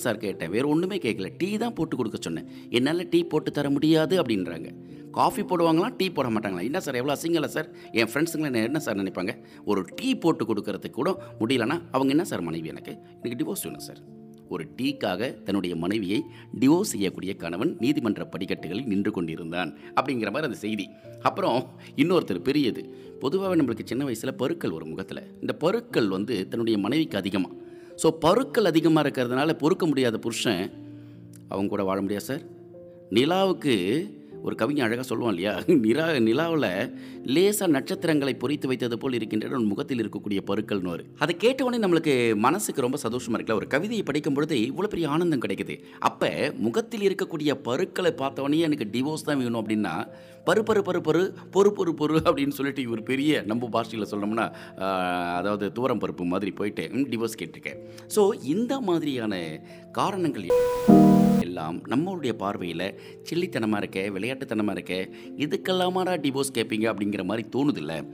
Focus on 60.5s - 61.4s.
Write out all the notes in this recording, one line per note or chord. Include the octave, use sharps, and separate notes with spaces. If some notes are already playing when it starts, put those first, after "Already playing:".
Already playing: B4
D#3 G3 A#3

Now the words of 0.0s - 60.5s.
சார் கேட்டேன். வேறு ஒன்றுமே கேட்கல. டீ தான் போட்டு கொடுக்க சொன்னேன். என்னால் டீ போட்டு தர முடியாது அப்படின்றாங்க. காஃபி போடுவாங்களாம் டீ போட மாட்டாங்களா என்ன சார் எவ்வளோ அசிங்கல சார்? என் ஃப்ரெண்ட்ஸுங்களை என்ன என்ன சார் நினைப்பாங்க? ஒரு டீ போட்டு கொடுக்கறதுக்கு கூட முடியலன்னா அவங்க என்ன சார் மனைவி எனக்கு? எனக்கு டிவோர்ஸ் வேணும் சார். ஒரு டீக்காக தன்னுடைய மனைவியை டிவோர்ஸ் செய்யக்கூடிய கணவன் நீதிமன்ற படிக்கட்டுகளில் நின்று கொண்டிருந்தான் அப்படிங்கிற மாதிரி அந்த செய்தி. அப்புறம் இன்னொருத்தர் பெரியது. பொதுவாகவே நம்மளுக்கு சின்ன வயசில் பருக்கள் ஒரு முகத்தில். இந்த பருக்கள் வந்து தன்னுடைய மனைவிக்கு அதிகமாக ஸோ பருக்கள் அதிகமாக இருக்கிறதுனால பொறுக்க முடியாத புருஷன் அவங்க கூட வாழ முடியாது சார் நிலாவுக்கு ஒரு கவிஞன் அழகாக சொல்லுவான் இல்லையா? நிலா நிலாவில் லேசாக நட்சத்திரங்களை பொறித்து வைத்தது போல் இருக்கின்ற உன் முகத்தில் இருக்கக்கூடிய பருக்கள்னு ஒரு. அதை கேட்டவொடனே நம்மளுக்கு மனசுக்கு ரொம்ப சந்தோஷமாக இருக்குல்ல? ஒரு கவிதையை படிக்கும் பொழுது இவ்வளோ பெரிய ஆனந்தம் கிடைக்குது. அப்போ முகத்தில் இருக்கக்கூடிய பருக்களை பார்த்தவொடனே எனக்கு டிவோர்ஸ் தான் வேணும் அப்படின்னா பரு பரு பரு பரு பொறு பொறு பொறு அப்படின்னு சொல்லிட்டு இவர் பெரிய நம்ம பாஷையில் சொல்லணும்னா அதாவது தூரம் பருப்பு மாதிரி போயிட்டு டிவோர்ஸ் கேட்டிருக்கேன் ஸோ இந்த மாதிரியான காரணங்கள்